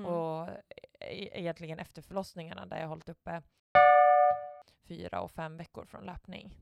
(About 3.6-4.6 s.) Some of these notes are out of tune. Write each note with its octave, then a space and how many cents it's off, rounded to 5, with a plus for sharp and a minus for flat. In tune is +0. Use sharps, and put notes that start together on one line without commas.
D5 +0 F#5 -25 D6 +45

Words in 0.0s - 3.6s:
och e egentligen efter förlossningarna där jag hållit uppe